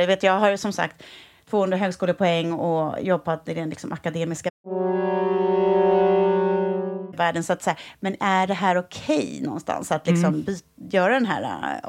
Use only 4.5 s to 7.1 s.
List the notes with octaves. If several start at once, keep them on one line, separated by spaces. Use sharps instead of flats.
F#3 G3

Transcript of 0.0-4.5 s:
här, vet jag har som sagt 200 högskolepoäng och jobbat i den liksom akademiska